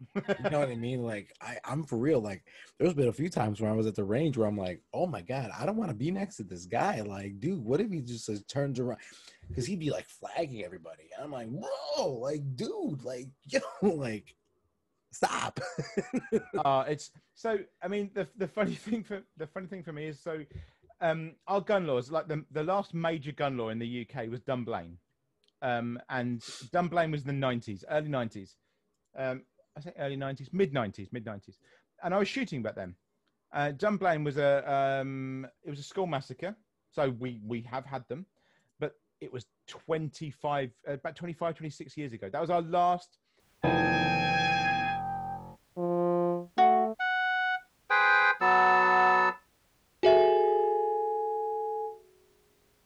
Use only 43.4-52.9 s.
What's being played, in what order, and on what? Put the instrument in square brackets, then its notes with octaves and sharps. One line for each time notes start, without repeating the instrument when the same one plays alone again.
[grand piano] F1 [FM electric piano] D#3 E3 B3 [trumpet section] C4 G#5 [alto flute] G5
[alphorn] F3
[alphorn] A3 [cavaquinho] F#4
[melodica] F#5
G#4 B4 C5 G5
F#3 B3 A4 E6
[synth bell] F#4 G#4 E5 [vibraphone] A4 G#5